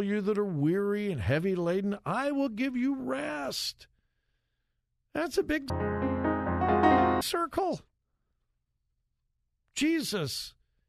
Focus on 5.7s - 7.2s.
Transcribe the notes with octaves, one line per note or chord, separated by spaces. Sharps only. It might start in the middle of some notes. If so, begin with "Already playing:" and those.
Already playing: F2 C#3 D#4
G#3
C4
G#3 D#4
F2
F#4
G#3 F4
D#4 F#4
C4
F4